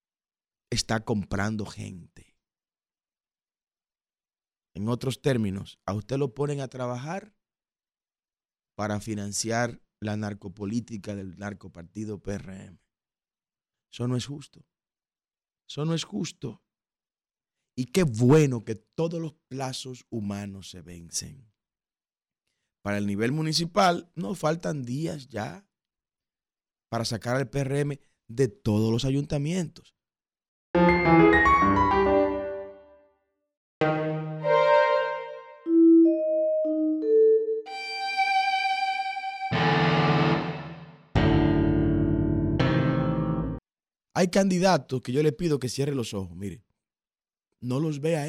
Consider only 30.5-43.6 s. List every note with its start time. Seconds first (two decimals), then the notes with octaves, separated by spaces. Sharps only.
30.75 F3
30.89 C7
31.05 E3
31.19 G#4
31.33 A#6
31.45 C#6
31.62 G2
31.76 B5
31.91 G4
32.06 D4
33.81 D#3
34.44 A#4 C5 D5
35.66 E4
36.05 D#5
36.65 D#4
37.02 A4
37.69 G5
39.52 E2 D3
41.15 G#1 F#2 A2 D3
42.59 A1 C3 D#3